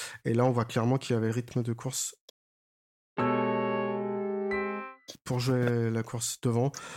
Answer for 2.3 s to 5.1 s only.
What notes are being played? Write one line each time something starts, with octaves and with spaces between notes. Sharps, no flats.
B2 G#3 G4 A4 C#5 E6
C4 B6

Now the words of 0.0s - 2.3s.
Et là, on voit clairement qu'il avait le rythme de course